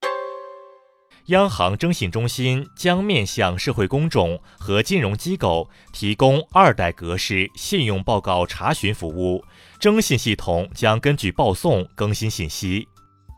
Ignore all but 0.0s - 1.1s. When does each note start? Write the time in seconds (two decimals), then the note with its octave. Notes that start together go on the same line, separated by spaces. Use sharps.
0.03 G4 C5 C#5 A5